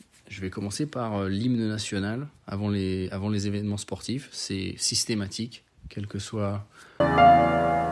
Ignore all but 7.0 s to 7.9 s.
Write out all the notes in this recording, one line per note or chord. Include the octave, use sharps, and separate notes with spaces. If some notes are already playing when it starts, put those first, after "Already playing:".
Already playing: E2 C#3 E3 D5
F5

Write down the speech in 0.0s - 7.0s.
Je vais commencer par euh, l'hymne national avant les, avant les événements sportifs. C'est systématique, quel que soit